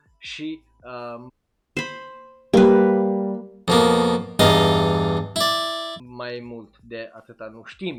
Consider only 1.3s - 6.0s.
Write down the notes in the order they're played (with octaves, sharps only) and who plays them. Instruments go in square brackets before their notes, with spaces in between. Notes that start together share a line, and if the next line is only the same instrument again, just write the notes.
[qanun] C5 B5
[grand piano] G3 [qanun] A#3 B4
[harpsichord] F2 B2 A#3
E2 G2 D#4 D#5 F5
E4 D5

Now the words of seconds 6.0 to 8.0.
mai mult de atâta nu știm.